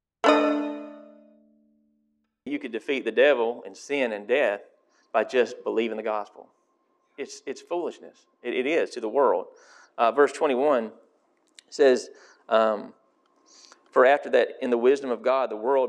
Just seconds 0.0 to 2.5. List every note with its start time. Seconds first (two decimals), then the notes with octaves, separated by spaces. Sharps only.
0.24 A3 D4 D#5